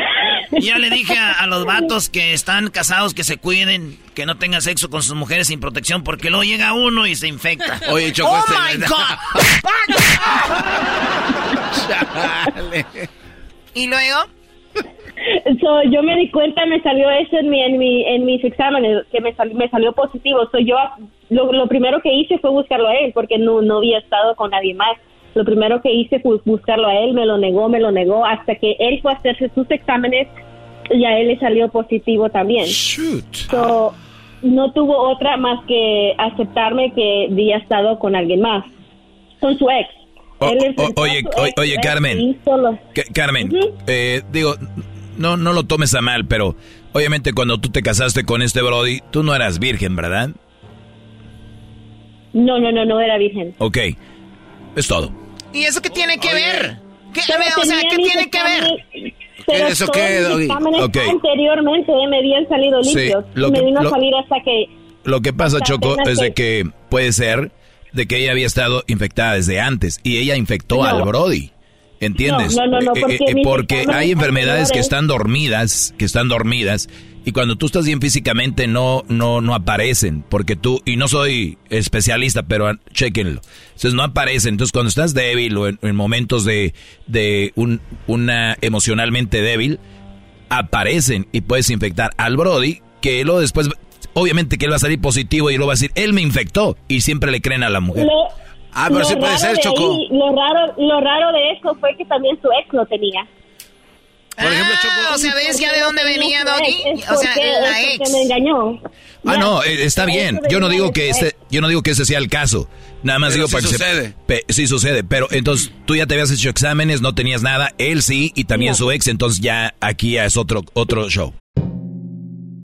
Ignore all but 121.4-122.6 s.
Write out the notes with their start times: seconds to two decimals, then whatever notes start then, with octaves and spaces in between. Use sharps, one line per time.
121.56 B2 F3 F#3 C4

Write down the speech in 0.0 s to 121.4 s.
Ya le dije a, a los vatos que están casados que se cuiden, que no tengan sexo con sus mujeres sin protección, porque luego llega uno y se infecta. Oye, Choco, ¡Oh, este- my God! ¿Y luego? So, yo me di cuenta, me salió eso en, mi, en, mi, en mis exámenes, que me, sal- me salió positivo. So, yo lo, lo primero que hice fue buscarlo a él, porque no, no había estado con nadie más. Lo primero que hice fue buscarlo a él, me lo negó, me lo negó, hasta que él fue a hacerse sus exámenes y a él le salió positivo también. So, no tuvo otra más que aceptarme que había estado con alguien más, con su ex. O- o- oye, oye, él Carmen. hizo los- Ca- Carmen, eh, digo, no, no lo tomes a mal, pero obviamente cuando tú te casaste con este Brody, tú no eras virgen, ¿verdad? No, no, no, no era virgen. Ok, es todo. ¿Y eso qué tiene que ver? ¿Qué, Pero o sea, tenía ¿qué mis tiene que ver? Pero ¿Eso qué, Doggy? anteriormente me habían salido Sí, limpios. lo me que- vino lo- a salir hasta que... Lo que pasa, Choco, es de que- puede ser de que ella había estado infectada desde antes y ella infectó No. al Brody. ¿Entiendes? No, no, no, no, Eh, porque eh, mis porque hay enfermedades que están dormidas, que están dormidas y cuando tú estás bien físicamente no no no aparecen, porque tú y no soy especialista, pero chequenlo. Entonces no aparecen. Entonces cuando estás débil o en, en momentos de de un una emocionalmente débil aparecen y puedes infectar al Brody que luego después obviamente que él va a salir positivo y lo va a decir, él me infectó y siempre le creen a la mujer. Ah, pero lo sí puede ser, Choco. ahí- lo, raro, lo raro de eso fue que también su ex lo tenía. Por ejemplo, o sea, ¿ves ya de dónde venía Doggy? O sea, la ex. Que me engañó. Ah, no, eh, está bien. Yo no digo que este, yo no digo que ese sea el caso. Nada más Pero digo sí para que sucede. se pe- sí sucede, pero entonces tú ya te habías hecho exámenes, no tenías nada, él sí y también No. su ex, entonces ya aquí ya es otro otro show.